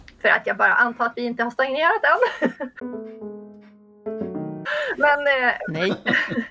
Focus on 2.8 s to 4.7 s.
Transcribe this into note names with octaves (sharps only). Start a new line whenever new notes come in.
B3
A3
G#3
A3
F#3
D#3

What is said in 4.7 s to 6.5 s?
men, eh, Nej.